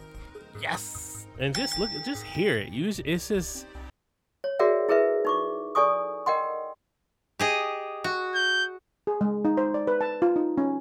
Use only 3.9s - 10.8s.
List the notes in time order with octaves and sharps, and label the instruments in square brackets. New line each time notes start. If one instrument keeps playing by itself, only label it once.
[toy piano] C#5
F#4 G#4 A#4 D5 E5 F#5
E4 G#4 A#4 B4 E5
D#4 C#6 D6
A4 D5 G#5 C#6 D#6
A#4 D#5 F#5 G5 C6
[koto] G4 G#4 D#5
F#4
[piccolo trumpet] G6
[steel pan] G#4
G#3
D#4
C5
D5
B4
A5
F4
D#4
C#4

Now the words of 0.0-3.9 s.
Yes. and just look just hear it you it's just